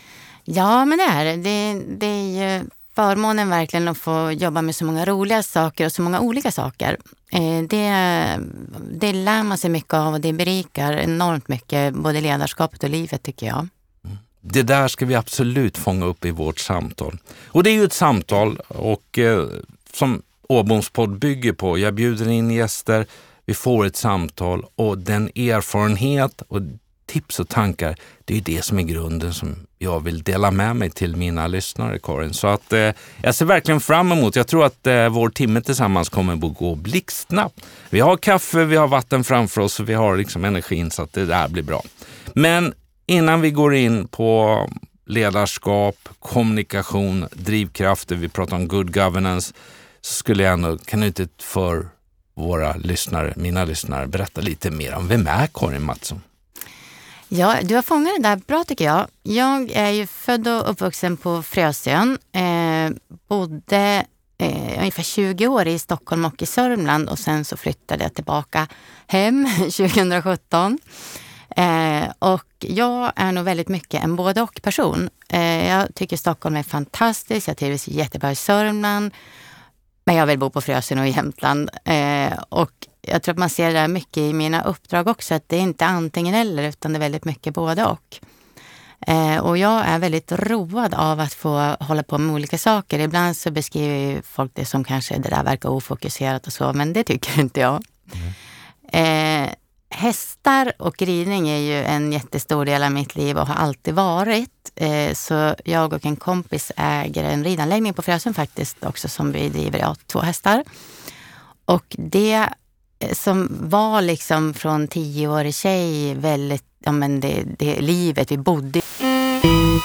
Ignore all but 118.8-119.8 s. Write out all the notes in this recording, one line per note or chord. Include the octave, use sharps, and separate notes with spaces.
C4
G#1 E3 B5 D#6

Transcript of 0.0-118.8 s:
Ja, men det är det. Det är ju förmånen verkligen att få jobba med så många roliga saker och så många olika saker. Eh, det, det lär man sig mycket av och det berikar enormt mycket, både ledarskapet och livet tycker jag. Det där ska vi absolut fånga upp i vårt samtal. Och det är ju ett samtal och eh, som Åboms podd bygger på. Jag bjuder in gäster, vi får ett samtal och den erfarenhet och tips och tankar, det är det som är grunden som jag vill dela med mig till mina lyssnare, Karin. Så att eh, jag ser verkligen fram emot, jag tror att eh, vår timme tillsammans kommer att gå blixtsnabbt. Vi har kaffe, vi har vatten framför oss och vi har liksom energin så att det där blir bra. Men innan vi går in på ledarskap, kommunikation, drivkrafter, vi pratar om good governance, så skulle jag ändå, kan du inte för våra lyssnare, mina lyssnare, berätta lite mer om vem är Karin Mattsson? Ja, du har fångat det där bra tycker jag. Jag är ju född och uppvuxen på Frösön. Eh, bodde eh, ungefär 20 år i Stockholm och i Sörmland och sen så flyttade jag tillbaka hem 2017. Eh, och jag är nog väldigt mycket en både och person. Eh, jag tycker Stockholm är fantastiskt. Jag trivs jättebra i Sörmland. Men jag vill bo på Frösön och i Jämtland. Eh, och jag tror att man ser det där mycket i mina uppdrag också, att det är inte antingen eller utan det är väldigt mycket både och. Eh, och jag är väldigt road av att få hålla på med olika saker. Ibland så beskriver folk det som kanske det där verkar ofokuserat och så, men det tycker inte jag. Mm. Hästar och ridning är ju en jättestor del av mitt liv och har alltid varit. Eh, så jag och en kompis äger en ridanläggning på Frösön faktiskt också som vi driver. Jag två hästar. Och det eh, som var liksom från tioårig tjej väldigt, ja men det, det livet vi bodde